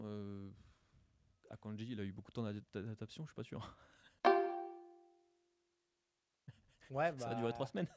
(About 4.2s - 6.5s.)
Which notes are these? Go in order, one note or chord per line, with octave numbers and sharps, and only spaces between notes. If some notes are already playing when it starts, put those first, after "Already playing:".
F4 G4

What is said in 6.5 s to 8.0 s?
Ouais, Ça a bah, duré trois semaines.